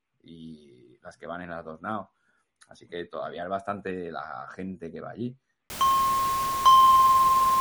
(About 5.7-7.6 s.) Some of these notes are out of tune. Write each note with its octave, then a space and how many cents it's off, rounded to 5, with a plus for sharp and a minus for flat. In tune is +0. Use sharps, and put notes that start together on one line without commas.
C6 +45
C6 +10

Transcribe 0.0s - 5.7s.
y las que van en las dos naos. Así que todavía es bastante la gente que va allí.